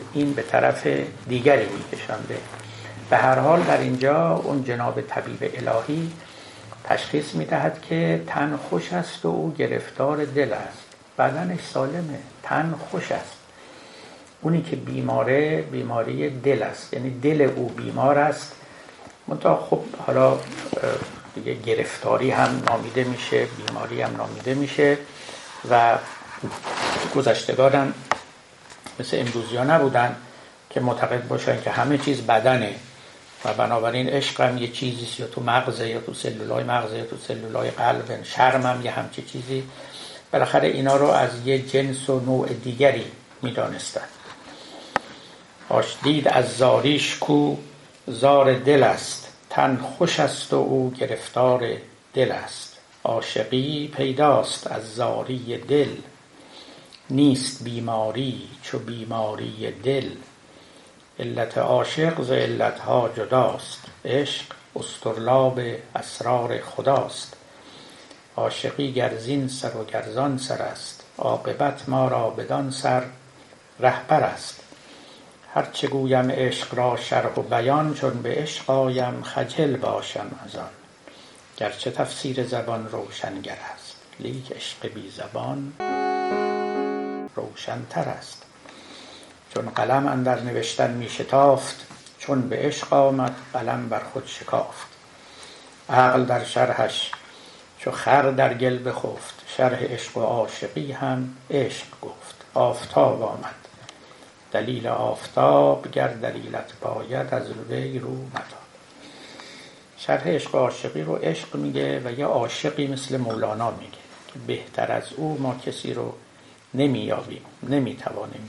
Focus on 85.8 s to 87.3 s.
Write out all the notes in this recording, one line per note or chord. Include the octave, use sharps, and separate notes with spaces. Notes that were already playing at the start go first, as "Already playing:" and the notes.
Already playing: G#3 F#4
C#4 G#4
G#3
C#4 G#4